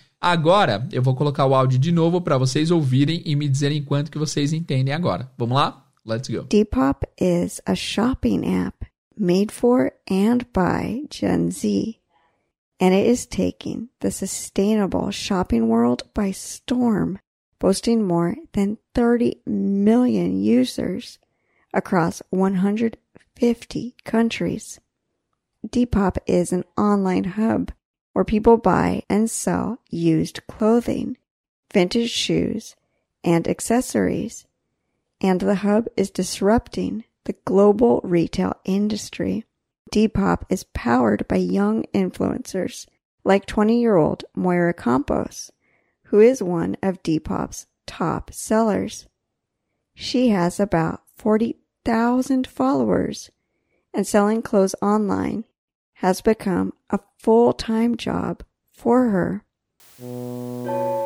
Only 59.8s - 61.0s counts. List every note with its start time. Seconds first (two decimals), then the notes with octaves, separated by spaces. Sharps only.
60.01 B2
60.65 F4 C#5 A5